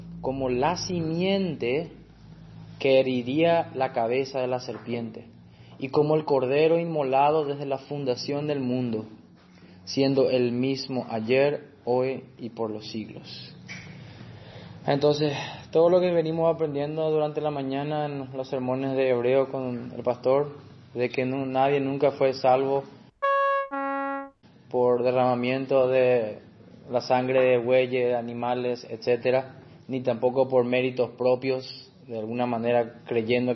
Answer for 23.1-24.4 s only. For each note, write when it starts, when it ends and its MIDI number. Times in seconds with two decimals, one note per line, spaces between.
23.23 23.64 73
23.72 24.26 61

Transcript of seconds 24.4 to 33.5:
por derramamiento de la sangre de bueyes, animales, etcétera, ni tampoco por méritos propios, de alguna manera creyendo